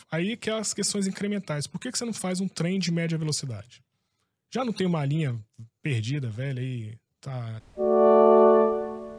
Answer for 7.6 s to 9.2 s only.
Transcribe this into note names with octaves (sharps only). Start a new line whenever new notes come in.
A3 F#4 D5